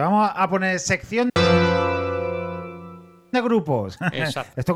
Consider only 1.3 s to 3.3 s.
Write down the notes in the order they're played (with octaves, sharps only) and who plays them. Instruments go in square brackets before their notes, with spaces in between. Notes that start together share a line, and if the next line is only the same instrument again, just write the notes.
[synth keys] F#2 F3 B4 D6 E6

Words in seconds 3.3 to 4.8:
de grupos. Exacto. Esto